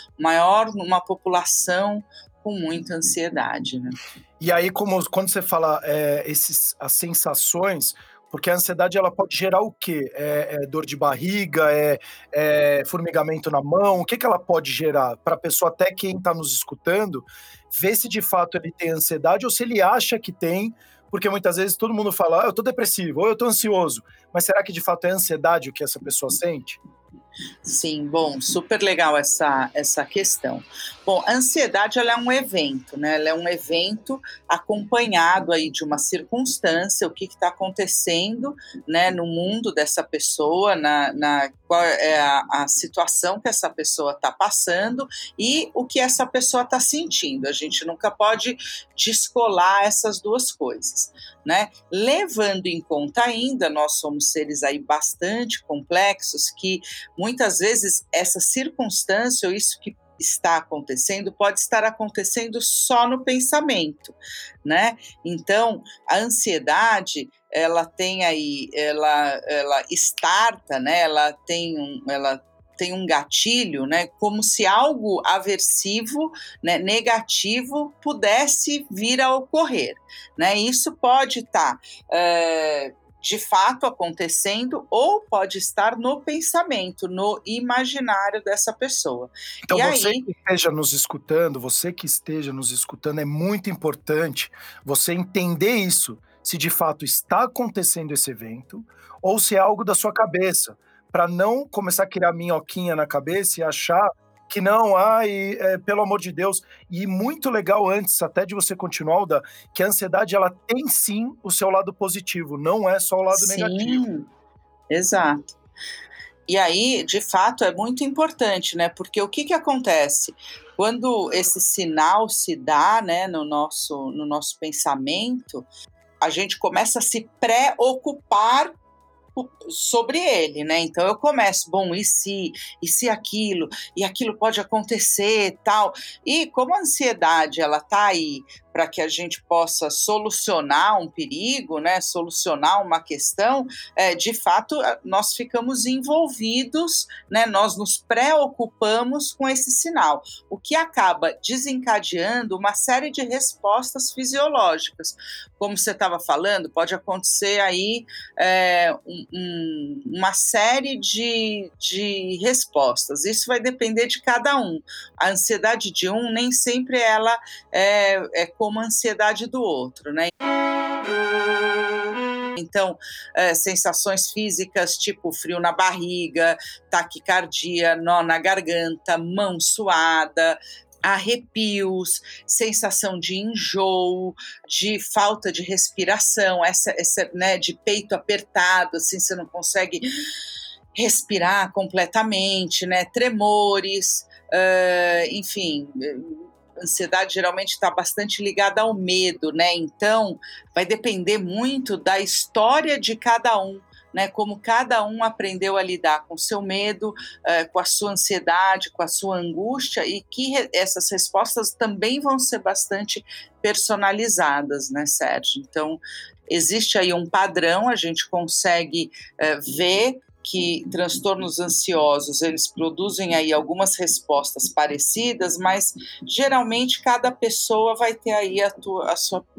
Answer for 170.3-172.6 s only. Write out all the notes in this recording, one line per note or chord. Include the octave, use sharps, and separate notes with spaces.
C#4 E4
G#3 G5
B3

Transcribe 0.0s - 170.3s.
maior uma população com muita ansiedade, né? E aí, como quando você fala é, esses as sensações porque a ansiedade ela pode gerar o quê? É, é dor de barriga, é, é, formigamento na mão? O que, que ela pode gerar? Para a pessoa, até quem está nos escutando, ver se de fato ele tem ansiedade ou se ele acha que tem, porque muitas vezes todo mundo fala, ah, eu estou depressivo, ou eu estou ansioso. Mas será que de fato é ansiedade o que essa pessoa sente? Sim, bom, super legal essa, essa questão. Bom, a ansiedade ela é um evento, né? Ela é um evento acompanhado aí de uma circunstância, o que está acontecendo, né, no mundo dessa pessoa, na, na qual é a, a situação que essa pessoa está passando e o que essa pessoa está sentindo. A gente nunca pode descolar essas duas coisas, né? Levando em conta ainda, nós somos seres aí bastante complexos que muitas vezes essa circunstância ou isso que está acontecendo pode estar acontecendo só no pensamento, né? Então, a ansiedade, ela tem aí, ela, ela starta, né? Ela tem um, ela tem um gatilho, né, como se algo aversivo, né, negativo, pudesse vir a ocorrer. Né? Isso pode estar tá, é, de fato acontecendo ou pode estar no pensamento, no imaginário dessa pessoa. Então, e você aí... que esteja nos escutando, você que esteja nos escutando, é muito importante você entender isso, se de fato está acontecendo esse evento ou se é algo da sua cabeça para não começar a criar minhoquinha na cabeça e achar que não, ai, é, pelo amor de Deus. E muito legal antes, até de você continuar, Alda, que a ansiedade ela tem sim o seu lado positivo, não é só o lado sim, negativo. Exato. E aí, de fato, é muito importante, né? Porque o que, que acontece? Quando esse sinal se dá né, no, nosso, no nosso pensamento, a gente começa a se preocupar sobre ele, né? Então eu começo, bom, e se, e se aquilo, e aquilo pode acontecer, tal. E como a ansiedade ela tá aí para que a gente possa solucionar um perigo, né, solucionar uma questão, é, de fato nós ficamos envolvidos, né, nós nos preocupamos com esse sinal, o que acaba desencadeando uma série de respostas fisiológicas. Como você estava falando, pode acontecer aí é, um, um, uma série de, de respostas. Isso vai depender de cada um. A ansiedade de um nem sempre ela é, é como a ansiedade do outro, né?